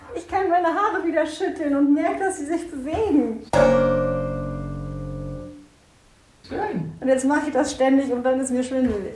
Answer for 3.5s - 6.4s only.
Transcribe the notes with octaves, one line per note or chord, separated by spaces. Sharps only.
F#1 A#3 D4 C5 C#5 A#5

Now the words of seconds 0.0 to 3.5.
ich kann meine Haare wieder schütteln und merke, dass sie sich bewegen.